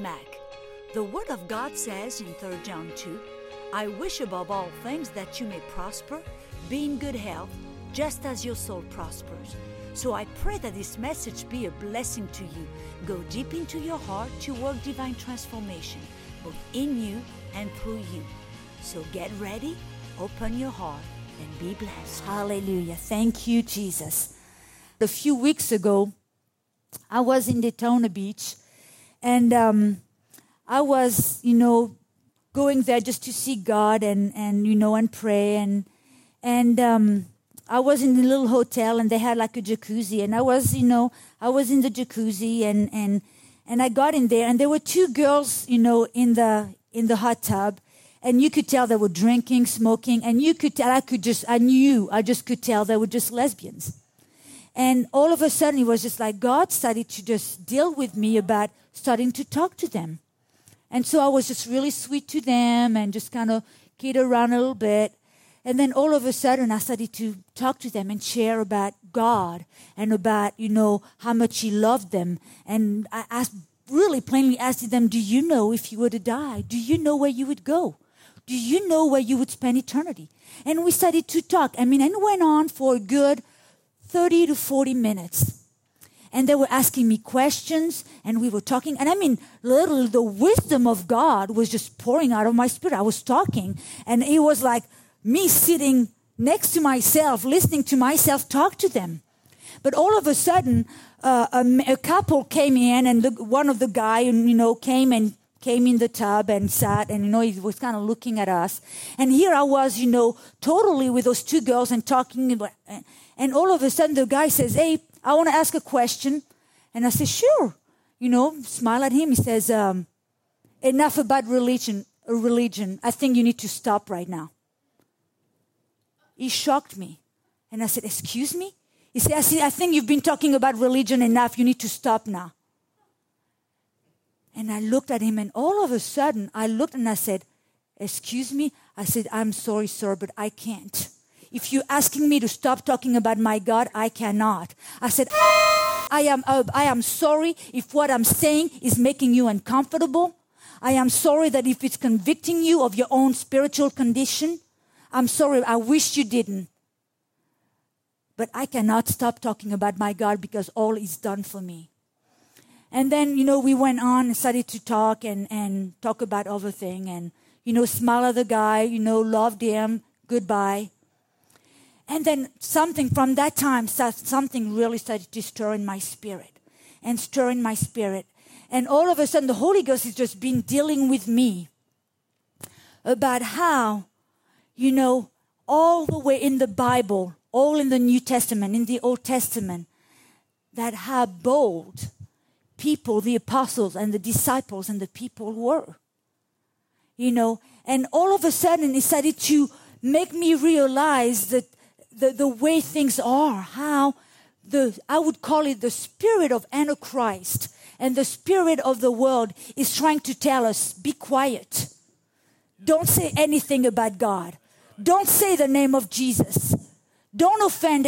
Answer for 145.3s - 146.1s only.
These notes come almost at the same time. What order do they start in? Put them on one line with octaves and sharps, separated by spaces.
D#5 E5 C6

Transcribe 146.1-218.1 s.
I am, uh, I am sorry if what I'm saying is making you uncomfortable. I am sorry that if it's convicting you of your own spiritual condition, I'm sorry. I wish you didn't. But I cannot stop talking about my God because all is done for me. And then, you know, we went on and started to talk and, and talk about other things and, you know, smile at the guy, you know, loved him, goodbye. And then something from that time, something really started to stir in my spirit and stir in my spirit. And all of a sudden, the Holy Ghost has just been dealing with me about how, you know, all the way in the Bible, all in the New Testament, in the Old Testament, that how bold people the apostles and the disciples and the people were. You know, and all of a sudden it started to make me realize that the, the way things are, how the, I would call it the spirit of Antichrist and the spirit of the world is trying to tell us, be quiet. Don't say anything about God. Don't say the name of Jesus. Don't offend